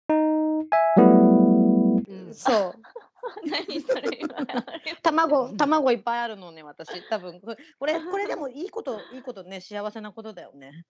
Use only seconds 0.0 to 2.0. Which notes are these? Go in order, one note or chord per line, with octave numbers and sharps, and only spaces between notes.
D#4
E5 G#5
F#3 G3 A3 B3 E4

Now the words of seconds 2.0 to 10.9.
うんそう。何それ卵卵いっぱいあるのね私多分これこれこれでもいいこといいことね幸せなことだよね。